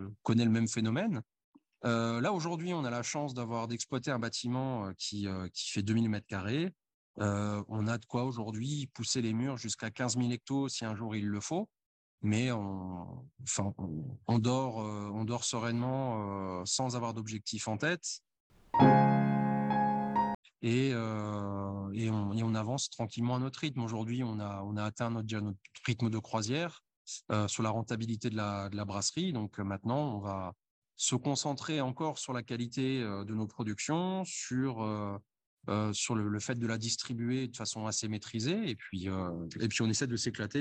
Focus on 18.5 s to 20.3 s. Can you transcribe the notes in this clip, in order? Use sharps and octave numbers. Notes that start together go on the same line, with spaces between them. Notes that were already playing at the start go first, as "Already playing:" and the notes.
A#5
C#3 F3 G#3 G#5
G#5
A#5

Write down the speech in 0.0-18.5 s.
connaît le même phénomène. Euh, là aujourd'hui, on a la chance d'avoir d'exploiter un bâtiment euh, qui, euh, qui fait 2000 mètres carrés. On a de quoi aujourd'hui pousser les murs jusqu'à 15 000 hectos si un jour il le faut. Mais on, enfin, on, dort, on dort sereinement sans avoir d'objectif en tête